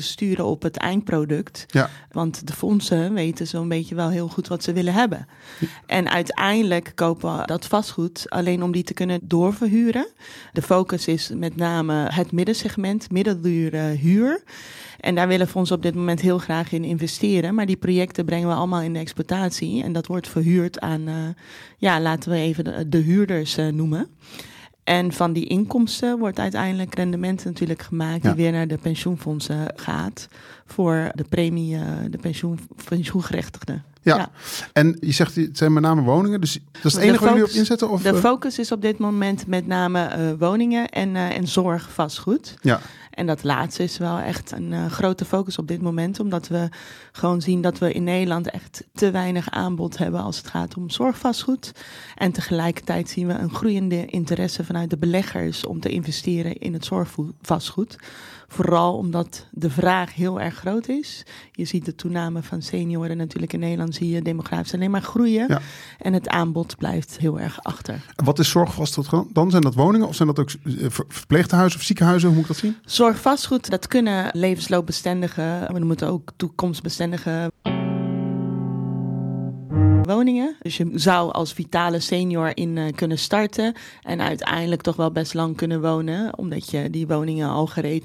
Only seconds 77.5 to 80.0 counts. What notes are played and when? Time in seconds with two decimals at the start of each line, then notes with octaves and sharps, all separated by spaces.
77.66 C3 F#3 A3
79.70 G2 D#3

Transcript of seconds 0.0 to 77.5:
sturen op het eindproduct. Ja. Want de fondsen weten zo'n beetje wel heel goed wat ze willen hebben. En uiteindelijk kopen we dat vastgoed alleen om die te kunnen doorverhuren. De focus is met name het middensegment, middeldure huur. En daar willen fondsen op dit moment heel graag in investeren. Maar die projecten brengen we allemaal in de exploitatie. En dat wordt verhuurd aan, eh, ja, laten we even de, de huurders eh, noemen. En van die inkomsten wordt uiteindelijk rendement natuurlijk gemaakt Ja. die weer naar de pensioenfondsen gaat voor de premie, eh, de pensioen, pensioengerechtigden. Ja. En je zegt, het zijn met name woningen, dus dat is het enige waar jullie op inzetten? Of, De eh, focus is op dit moment met name eh, woningen en, eh, en zorgvastgoed. ja, En dat laatste is wel echt een eh, grote focus op dit moment, omdat we gewoon zien dat we in Nederland echt te weinig aanbod hebben als het gaat om zorgvastgoed. En tegelijkertijd zien we een groeiende interesse vanuit de beleggers om te investeren in het zorgvastgoed. Vooral omdat de vraag heel erg groot is. Je ziet de toename van senioren natuurlijk in Nederland, zie je demografisch alleen maar groeien. Ja. En het aanbod blijft heel erg achter. En wat is zorgvastgoed dan? Zijn dat woningen of zijn dat ook eh, ver- verpleegtehuizen of ziekenhuizen? Hoe moet ik dat zien? Zorgvastgoed, dat kunnen levensloopbestendige, maar er moeten ook toekomstbestendige